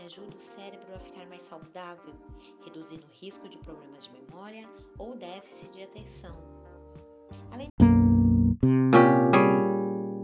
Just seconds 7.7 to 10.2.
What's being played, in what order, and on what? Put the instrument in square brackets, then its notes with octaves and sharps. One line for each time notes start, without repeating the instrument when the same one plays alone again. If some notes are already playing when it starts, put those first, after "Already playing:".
[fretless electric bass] B1 F#2 A#3
C3
[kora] A#2 C#4 G4
G3 G#4 C#5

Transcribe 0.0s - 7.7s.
ajuda o cérebro a ficar mais saudável, reduzindo o risco de problemas de memória ou déficit de atenção. Além